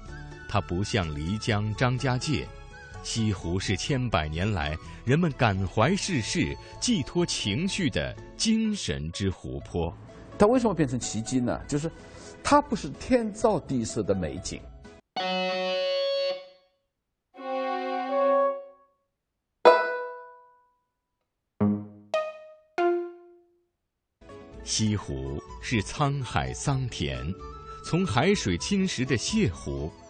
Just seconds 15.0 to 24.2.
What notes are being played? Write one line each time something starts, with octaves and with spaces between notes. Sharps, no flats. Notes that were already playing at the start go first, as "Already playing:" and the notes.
C#5 F#5
C4 F#4
C#5
B4 E5
G#2
D#5
F4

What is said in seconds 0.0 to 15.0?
它不像漓江、张家界，西湖是千百年来人们感怀世事、寄托情绪的精神之湖泊。它为什么变成奇迹呢？就是，它不是天造地设的美景。